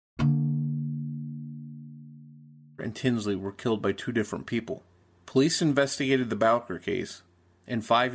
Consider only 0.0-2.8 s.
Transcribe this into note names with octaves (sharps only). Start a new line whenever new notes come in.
D3 A#3